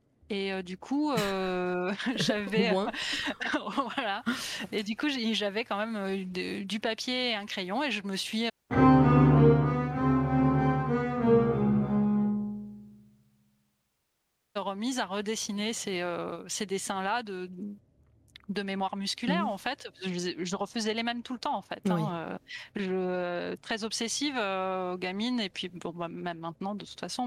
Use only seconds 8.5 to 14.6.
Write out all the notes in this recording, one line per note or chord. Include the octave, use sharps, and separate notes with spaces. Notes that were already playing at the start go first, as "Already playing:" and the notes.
D2 C3 C4
B3
A#3
B3
D2 C#3 C4
C4
C4
B3
C#2 B2 A#3
G#3
G#3